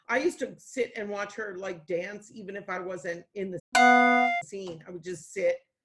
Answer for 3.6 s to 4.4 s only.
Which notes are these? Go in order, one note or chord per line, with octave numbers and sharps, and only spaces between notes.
B3 F5 F#5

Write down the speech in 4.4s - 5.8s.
scene. I would just sit